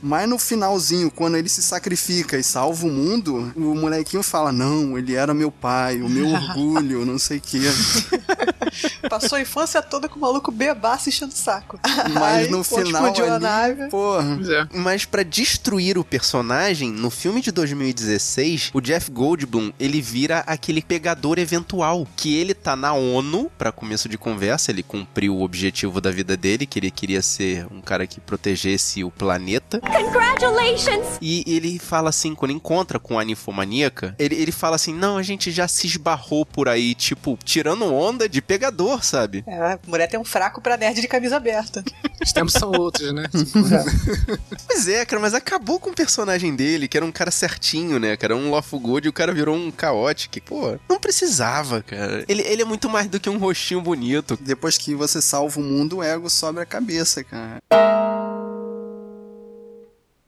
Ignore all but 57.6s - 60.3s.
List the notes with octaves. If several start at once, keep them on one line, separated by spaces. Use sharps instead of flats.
G#3 A#3 A#4 E5